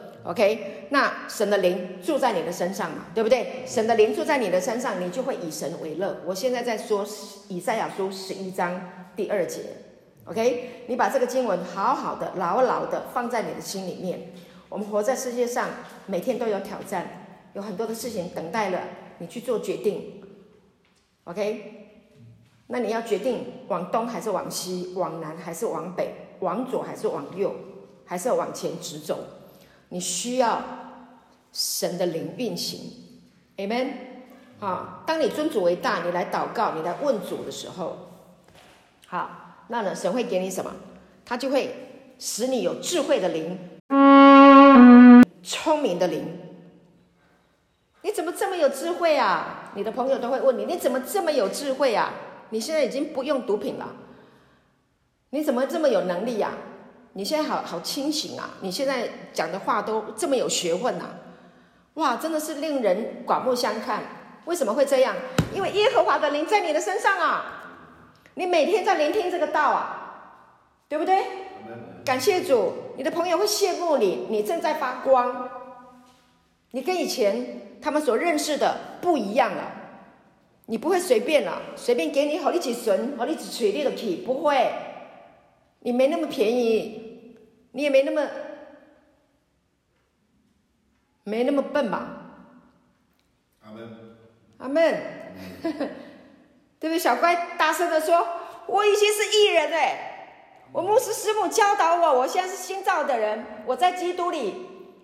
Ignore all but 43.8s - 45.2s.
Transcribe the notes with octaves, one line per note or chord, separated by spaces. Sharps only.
C#4
B3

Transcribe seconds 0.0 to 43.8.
OK，那神的灵住在你的身上嘛，对不对？神的灵住在你的身上，你就会以神为乐。我现在在说以赛亚书十一章第二节。OK，你把这个经文好好的、牢牢的放在你的心里面。我们活在世界上，每天都有挑战，有很多的事情等待了你去做决定。OK，那你要决定往东还是往西，往南还是往北，往左还是往右，还是要往前直走？你需要神的灵运行。Amen。好，当你尊主为大，你来祷告，你来问主的时候，好，那呢，神会给你什么？他就会使你有智慧的灵。